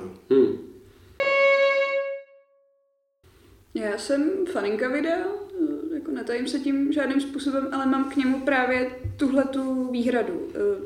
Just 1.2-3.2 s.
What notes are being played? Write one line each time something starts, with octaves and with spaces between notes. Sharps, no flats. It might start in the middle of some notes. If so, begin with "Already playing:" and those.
Already playing: C#5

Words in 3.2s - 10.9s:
Já jsem faninka videa, jako netajím se tím žádným způsobem, ale mám k němu právě tuhle tu výhradu.